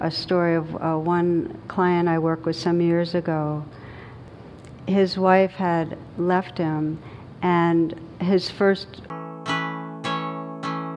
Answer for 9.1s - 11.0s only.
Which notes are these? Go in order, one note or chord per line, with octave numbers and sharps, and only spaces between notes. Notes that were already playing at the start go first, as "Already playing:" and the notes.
Already playing: E3 A3 C#4
E3 A3 C#4 B4
E3 A3 C#4 C#5
E3 A3 C#4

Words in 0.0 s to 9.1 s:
a story of uh, one client I worked with some years ago. His wife had left him, and his first